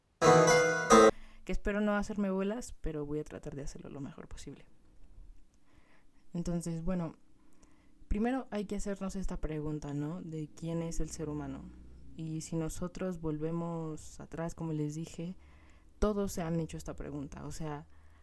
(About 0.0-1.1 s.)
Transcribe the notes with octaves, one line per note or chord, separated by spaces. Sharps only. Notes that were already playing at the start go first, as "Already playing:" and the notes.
B2 D#3 E3
B4 F5
A2 C4 A#4 C5 D#6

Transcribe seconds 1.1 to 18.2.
que espero no hacerme vuelas, pero voy a tratar de hacerlo lo mejor posible. Entonces, bueno, primero hay que hacernos esta pregunta, ¿no? De quién es el ser humano. Y si nosotros volvemos atrás, como les dije, todos se han hecho esta pregunta, o sea,